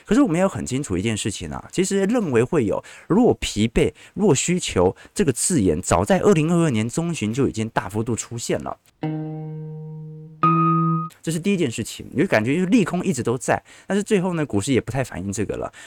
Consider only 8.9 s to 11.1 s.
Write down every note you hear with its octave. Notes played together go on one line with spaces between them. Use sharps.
D#3
E3 D#6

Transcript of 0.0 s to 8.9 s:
可是我们要很清楚一件事情啊，其实认为会有弱疲惫、弱需求这个字眼，早在二零二二年中旬就已经大幅度出现了。